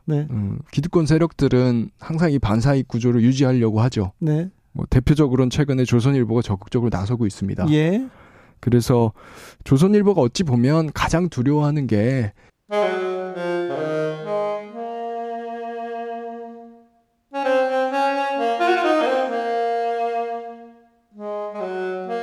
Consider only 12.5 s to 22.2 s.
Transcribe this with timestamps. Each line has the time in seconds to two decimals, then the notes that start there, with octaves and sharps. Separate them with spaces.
12.71 G#3
12.83 F#3
13.29 F3
13.69 C#3
13.76 D#3
14.21 G#3
14.67 A#3
17.33 C#4
17.45 C4
17.68 C4
17.91 C#4
18.14 C#4
18.37 A#3
18.60 F4
18.68 F#4
18.76 F4
18.84 D#4
19.02 A#3
19.07 C4
19.29 A#3
21.14 G#3
21.54 G#3
21.61 F#3
22.07 A#3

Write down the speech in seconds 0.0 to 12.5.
네. 음, 기득권 세력들은 항상 이 반사익 구조를 유지하려고 하죠. 네. 뭐 대표적으로는 최근에 조선일보가 적극적으로 나서고 있습니다. 예. 그래서 조선일보가 어찌 보면 가장 두려워하는 게